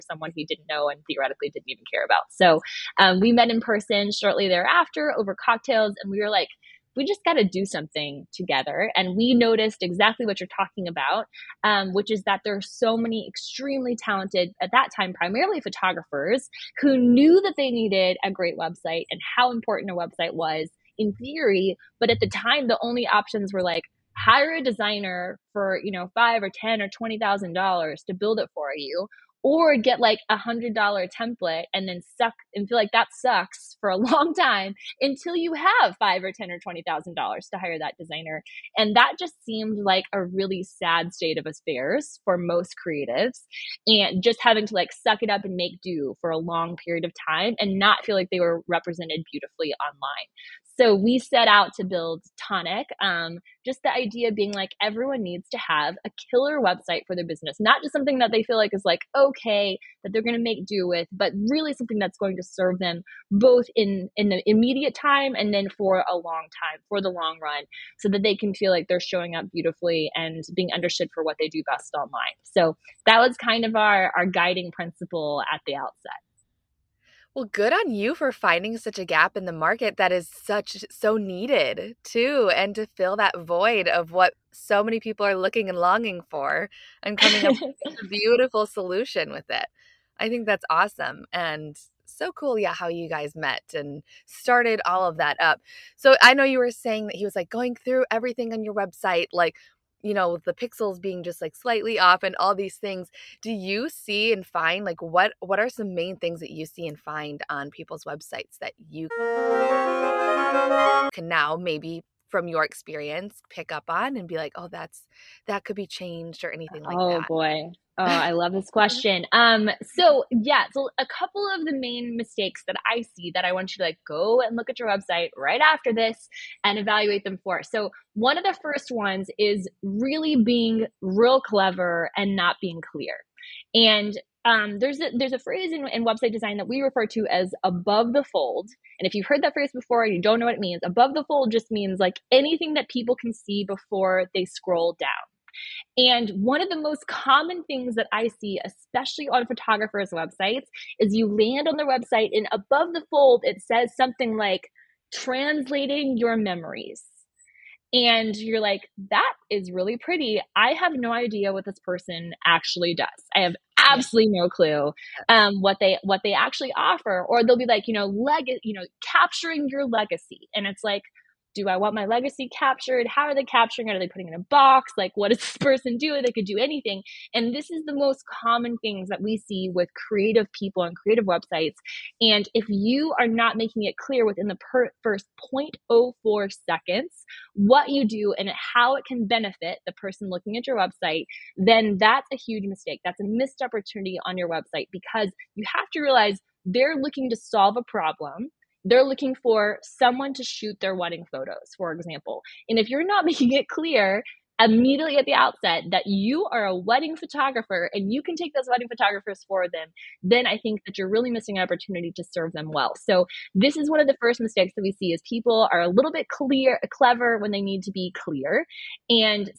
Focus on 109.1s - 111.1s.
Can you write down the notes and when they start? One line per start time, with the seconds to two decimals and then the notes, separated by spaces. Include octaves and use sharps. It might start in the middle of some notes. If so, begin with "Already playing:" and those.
Already playing: A#4
109.19 A#3
109.35 C4
109.50 G4 A#4
109.60 C5
109.69 C4 C#5
109.86 F4
110.02 G#4 C5
110.18 F4 C5
110.27 D#5
110.36 C#4 C#5
110.52 C#4 C5
110.69 C#4 D#5
110.78 C6
110.85 G#4 C#6